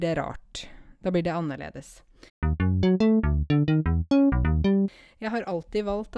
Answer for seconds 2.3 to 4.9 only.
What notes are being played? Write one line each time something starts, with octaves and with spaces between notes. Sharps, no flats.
D#2
F#2
F#3
A3
D2
D3
D#3
E2
C#4
B1
D#2
G3